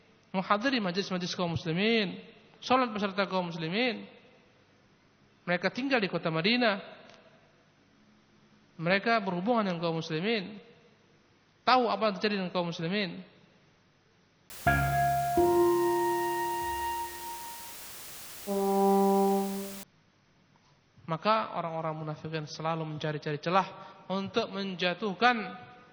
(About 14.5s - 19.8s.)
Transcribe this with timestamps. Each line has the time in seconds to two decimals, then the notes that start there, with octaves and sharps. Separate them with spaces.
14.66 C#2 F5 G#6
15.37 F4 A#5
18.48 G3